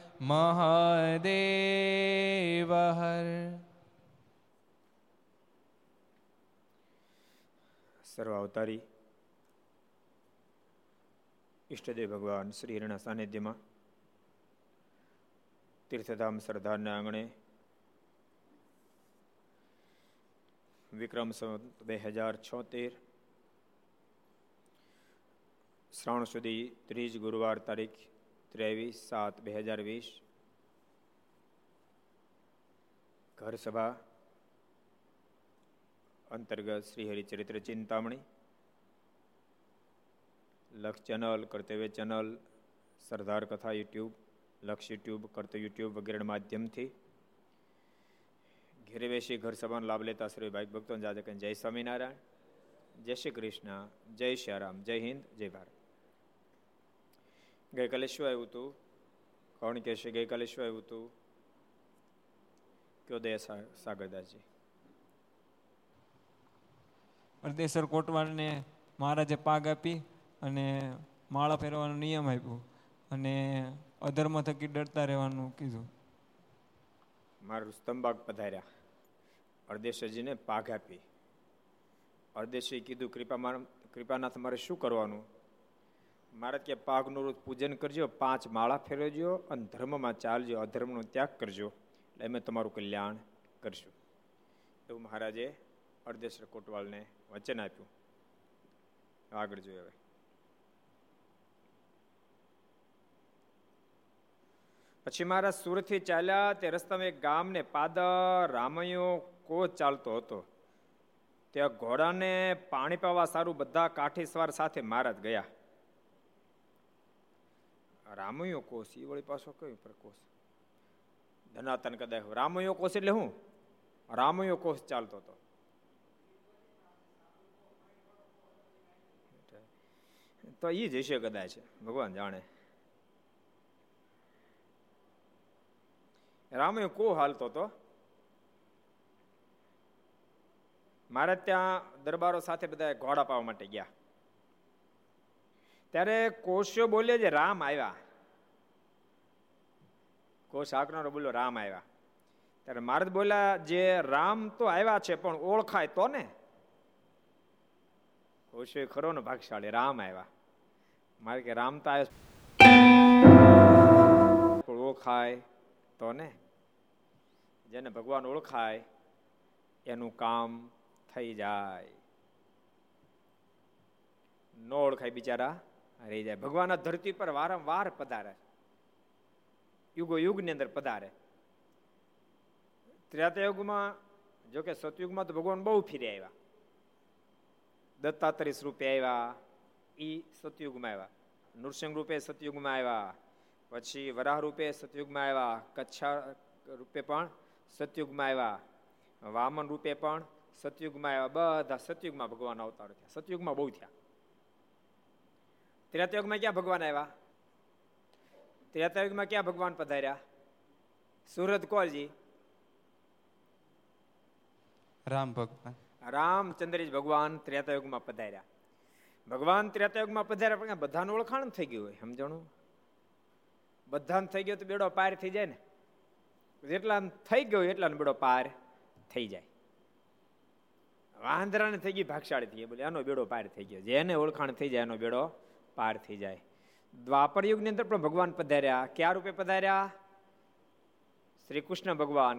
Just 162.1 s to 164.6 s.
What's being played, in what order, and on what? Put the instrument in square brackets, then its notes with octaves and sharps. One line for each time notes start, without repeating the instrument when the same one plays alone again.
[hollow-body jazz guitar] B3 G5 [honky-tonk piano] E7
[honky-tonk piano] A#1 G2 C4 [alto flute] E4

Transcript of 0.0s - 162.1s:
મહાદેવ હર સર્વ અવતારી ઈષ્ટદેવ ભગવાન શ્રી હિરણા સાનિધ્યમાં તીર્થધામ સરદારના આંગણે વિક્રમ સંવત બે હજાર છોતેર શ્રાવણ સુધી ત્રીજ ગુરુવાર તારીખ ત્રેવીસ સાત બે હજાર વીસ ઘર સભા અંતર્ગત શ્રી હરિચરિત્ર ચિંતામણી લક્ષ ચેનલ કર્તવ્ય ચેનલ સરદાર કથા યુટ્યુબ લક્ષ યુટ્યુબ કર્તવ્ય યુટ્યુબ વગેરે માધ્યમથી ઘેરે બેસી ઘર સભાનો લાભ લેતા શ્રી ભાઈ ભક્તો જાજે જય સ્વામિનારાયણ જય શ્રી કૃષ્ણ જય શ્રી રામ જય હિન્દ જય ભારત. ગઈકાલે શું આવ્યું હતું? કોણ કે છે ગઈકાલે શું આવ્યું હતું? કયો દયા સાગરદાસજી? પરદેશર કોટવાળને મહારાજે પાગ આપી અને માળા પહેરવાનો નિયમ આપ્યો અને અધર્મ થકી ડરતા રહેવાનું કીધું. મારું સ્તંભાગ પધાર્યા. અર્ધેશ્વરજીને પાઘ આપી. અર્ધેશ્વરી કીધું, કૃપા કૃપાનાથ, મારે શું કરવાનું? મારે કે, પાઘનું રોજ પૂજન કરજો, પાંચ માળા ફેરવજો અને ધર્મમાં ચાલજો, અધર્મનો ત્યાગ કરજો. એટલે અમે તમારું કલ્યાણ કરશું. એવું મહારાજે અર્ધેશ્વર કોટવાલને વચન આપ્યું. આગળ જોઈએ હવે. પછી મારા સુરતથી ચાલ્યા, તે રસ્તામાં એક ગામને, પાદર, રામયો કોચ ચાલતો હતો. ત્યાં ઘોડાને પાણી પાવા સારું બધા કાઠી સવાર સાથે મહારાજ ગયા. રામયો કોષ એ વળી પાછો કયો પ્રકોષ ધનાતન કદાચ રામયો કોષ એટલે હું? રામયો કોષ ચાલતો હતો. તો એ જ હશે કદાચ, ભગવાન જાણે. રામયો કો હાલતો હતો? મારે ત્યાં દરબારો સાથે બધા ઘોડા પાવા માટે ગયા. ત્યારે કોશો બોલે જે રામ આવ્યા. કોશ આકનારો બોલ્યો, રામ આવ્યા. ત્યારે મારે બોલ્યા જે રામ તો આવ્યા છે, પણ ઓળખાય તો ને? કોશો ખરો ને ભાગશાળી રામ આવ્યા. મારે કે, રામ તો આવ્યો